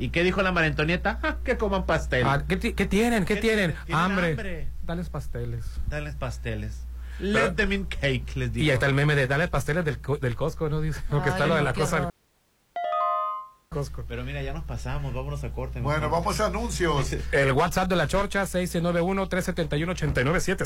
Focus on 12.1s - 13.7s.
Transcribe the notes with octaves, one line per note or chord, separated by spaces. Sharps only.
F5
D#5
D#6
C6